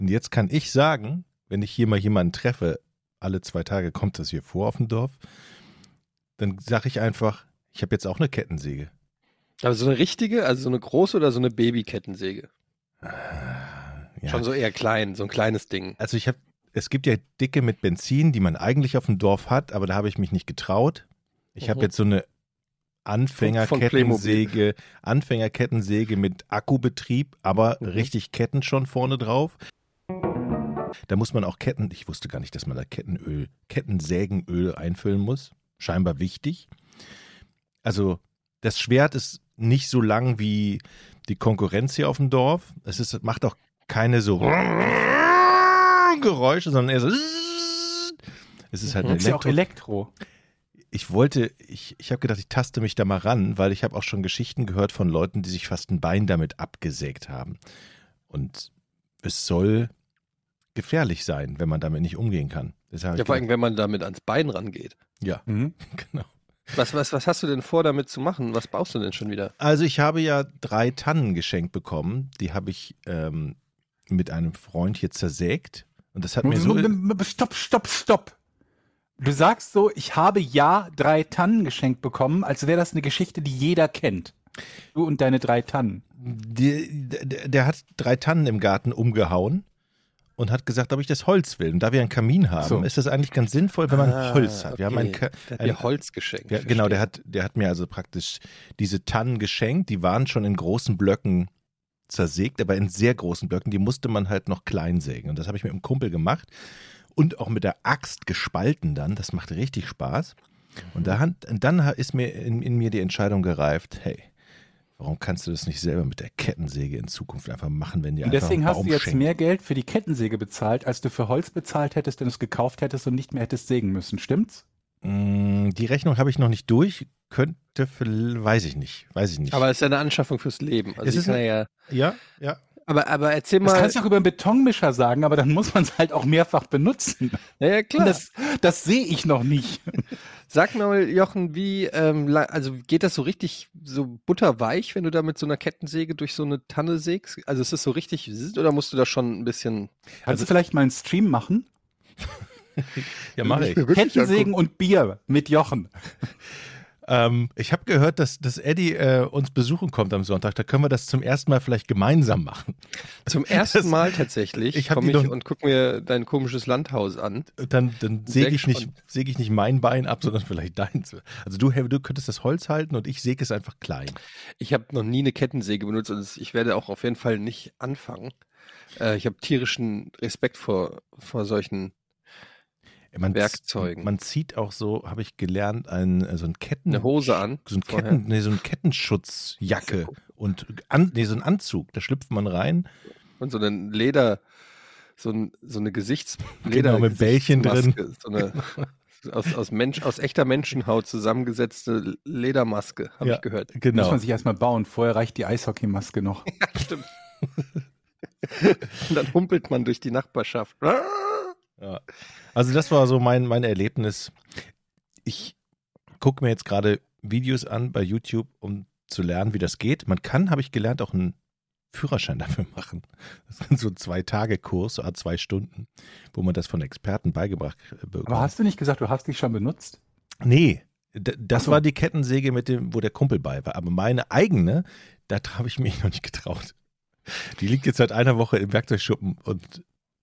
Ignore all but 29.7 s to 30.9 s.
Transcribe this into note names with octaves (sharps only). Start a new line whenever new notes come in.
F#3
E3 F3 G#3 F#4 A#4
B2
D2 A#3 D#5
F#4 A4 D5 E5